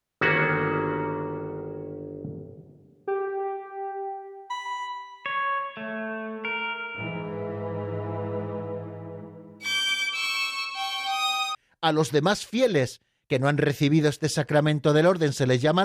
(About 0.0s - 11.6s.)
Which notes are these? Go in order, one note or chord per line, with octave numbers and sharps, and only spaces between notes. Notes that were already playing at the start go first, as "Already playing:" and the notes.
G1 D#3 A#3 C#4 D4 F#4
G4
B5
C#5
A3
A#4
G#2 E3
D6 G6
C#6 E6
G5 C#6
D#6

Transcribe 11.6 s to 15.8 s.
a los demás fieles que no han recibido este sacramento del orden se les llama